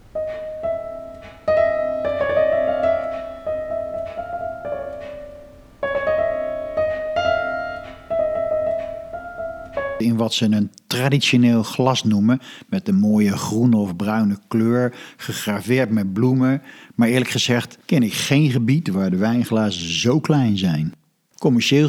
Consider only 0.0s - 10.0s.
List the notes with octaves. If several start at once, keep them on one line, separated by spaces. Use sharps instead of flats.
D#5
E5
D#5
E5
D5
C#5
D5
D#5
E5
F5
E5
D#5
E5
E5
F5
F5
E5
D5
C#5
D5
C#5
C#5
D#5
E5
D#5
F5
E5
E5
D#5
E5
D#5
E5
F5
E5
C#5